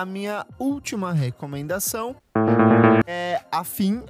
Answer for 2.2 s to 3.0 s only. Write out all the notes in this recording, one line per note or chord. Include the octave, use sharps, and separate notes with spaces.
A2
A#2
A2
A#2
A2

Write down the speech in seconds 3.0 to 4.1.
é A Fim,